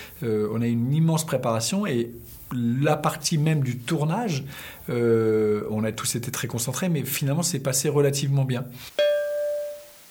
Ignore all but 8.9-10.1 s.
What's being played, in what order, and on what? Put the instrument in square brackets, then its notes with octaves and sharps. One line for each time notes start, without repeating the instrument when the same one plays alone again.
[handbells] D5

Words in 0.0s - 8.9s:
euh, on a une immense préparation et la partie même du tournage, euh, on a tous été très concentrés, mais finalement c'est passé relativement bien.